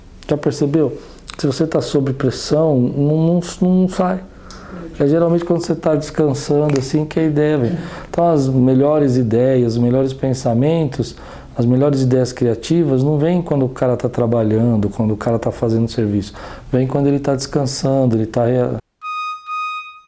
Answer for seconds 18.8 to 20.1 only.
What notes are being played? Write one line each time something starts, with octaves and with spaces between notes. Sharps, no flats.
D#6
D#6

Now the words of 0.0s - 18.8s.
Já percebeu? se você está sob pressão, não, não, não sai. É geralmente quando você está descansando, assim, que a ideia vem. Então, as melhores ideias, os melhores pensamentos As melhores ideias criativas não vêm quando o cara está trabalhando, quando o cara está fazendo serviço. Vem quando ele está descansando, ele está